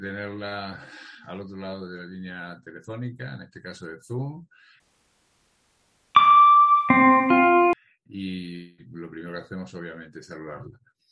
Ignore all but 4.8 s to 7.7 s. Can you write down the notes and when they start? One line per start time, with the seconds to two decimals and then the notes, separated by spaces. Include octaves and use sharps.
6.16 D6
6.90 C4
7.30 F4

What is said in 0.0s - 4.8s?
tenerla al otro lado de la línea telefónica, en este caso de Zoom,